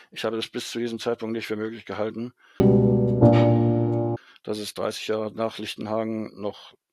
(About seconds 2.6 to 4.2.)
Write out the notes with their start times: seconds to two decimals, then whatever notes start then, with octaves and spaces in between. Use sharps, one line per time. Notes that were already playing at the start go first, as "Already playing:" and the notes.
Already playing: C#2 B2 G3 B3
3.21 A#2 A#3 D4